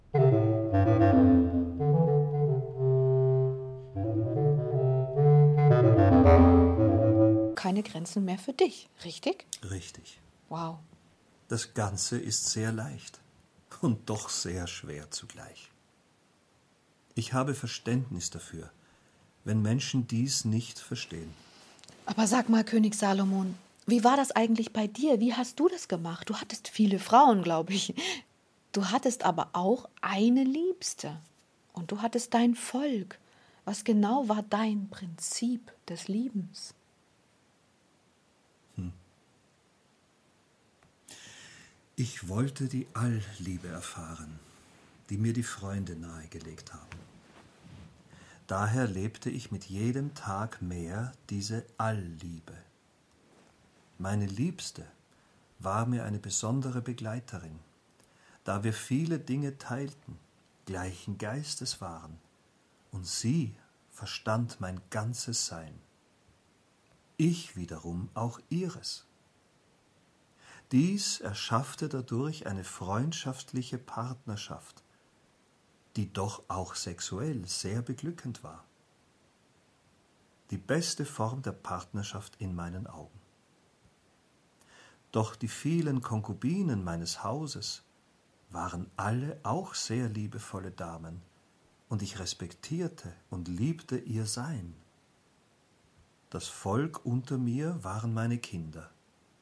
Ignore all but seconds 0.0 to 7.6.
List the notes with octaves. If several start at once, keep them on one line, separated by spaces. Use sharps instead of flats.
D3
C3
A2
G2
A2
G2
F2
F2
D3
E3
D3
D3
C3
C3
G2
A2
A2
B2
D3
B2
D3
C3
D3
D3
B2
A2
G2
F2
E2
F2
A2
G2
A2
A2